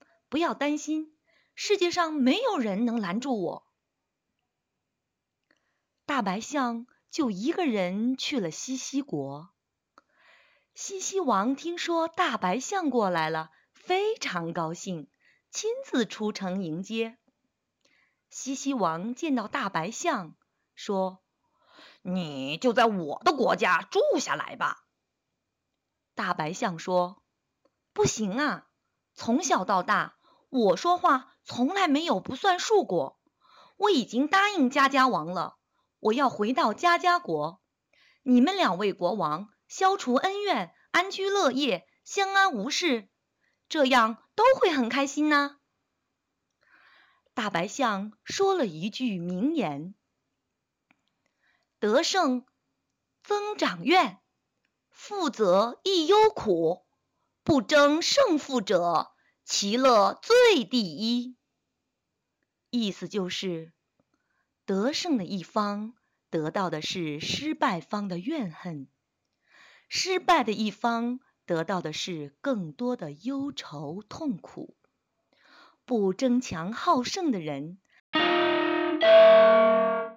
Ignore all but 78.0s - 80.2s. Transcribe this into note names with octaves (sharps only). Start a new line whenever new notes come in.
D#4 F4
A#3 E5